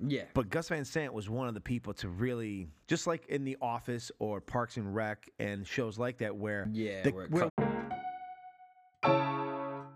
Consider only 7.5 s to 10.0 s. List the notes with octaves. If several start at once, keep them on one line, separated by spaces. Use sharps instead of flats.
C#2 G#3 A#3
F#5
C#3 E4 C#5 A5 E6 D7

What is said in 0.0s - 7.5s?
Yeah. but Gus Van Sant was one of the people to really, just like in The Office or Parks and Rec and shows like that, where Yeah, the- where it cuts